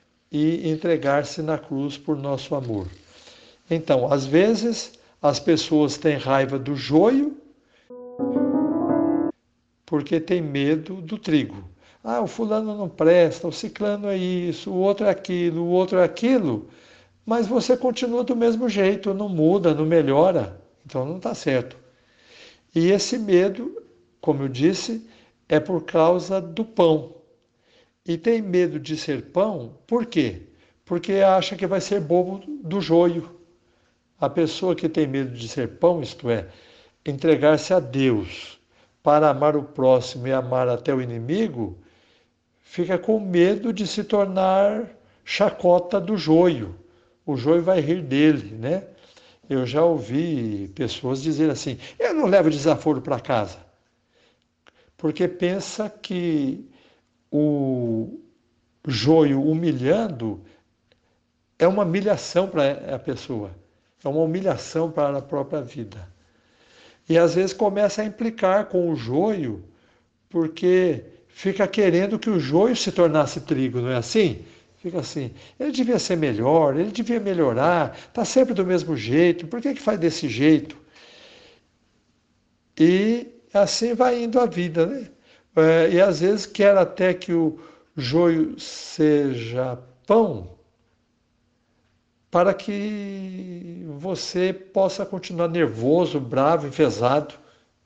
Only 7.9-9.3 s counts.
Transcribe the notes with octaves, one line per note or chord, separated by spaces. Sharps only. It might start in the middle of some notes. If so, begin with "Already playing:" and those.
Already playing: B3
B3 C#4
C4 D4
C#4 D#4
E4
F4
D4 E4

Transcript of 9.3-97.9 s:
porque têm medo do trigo. Ah, o fulano não presta, o ciclano é isso, o outro é aquilo, o outro é aquilo, mas você continua do mesmo jeito, não muda, não melhora, então não está certo. E esse medo, como eu disse, é por causa do pão. E tem medo de ser pão, por quê? Porque acha que vai ser bobo do joio. A pessoa que tem medo de ser pão, isto é, entregar-se a Deus para amar o próximo e amar até o inimigo, fica com medo de se tornar chacota do joio. O joio vai rir dele, né? Eu já ouvi pessoas dizer assim: eu não levo desaforo para casa, porque pensa que o joio humilhando é uma humilhação para a pessoa, é uma humilhação para a própria vida. E às vezes começa a implicar com o joio, porque fica querendo que o joio se tornasse trigo, não é assim? Fica assim, ele devia ser melhor, ele devia melhorar, está sempre do mesmo jeito, por que, que faz desse jeito? E assim vai indo a vida, né? É, e às vezes quer até que o joio seja pão, para que você possa continuar nervoso, bravo, enfesado.